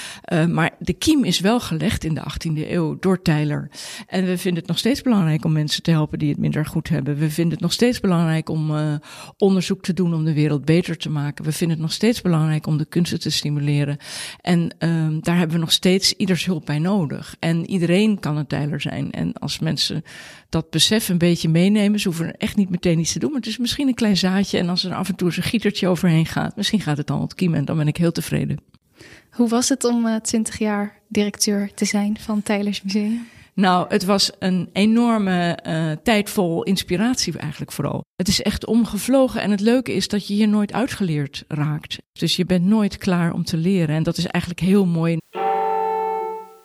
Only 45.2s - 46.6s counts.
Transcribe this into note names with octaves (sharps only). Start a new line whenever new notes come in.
F#3 G4 A4